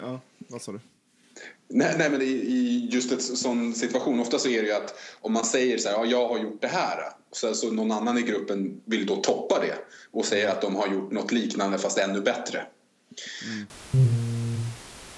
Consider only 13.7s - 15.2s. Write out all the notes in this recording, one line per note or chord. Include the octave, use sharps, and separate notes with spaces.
C3
A#2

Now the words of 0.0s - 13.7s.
ja, vad sa du? Nej, nej men i, just en sån situation, ofta så är det ju att om man säger så här, ja, jag har gjort det här. Så, så någon annan i gruppen vill då toppa det och säger att de har gjort något liknande fast ännu bättre. Mm.